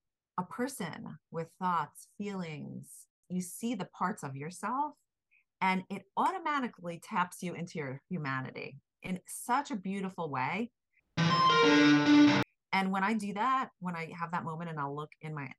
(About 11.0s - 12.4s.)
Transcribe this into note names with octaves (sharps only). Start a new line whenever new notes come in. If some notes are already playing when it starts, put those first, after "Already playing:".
E3
C6
A#4
D3
D4
C2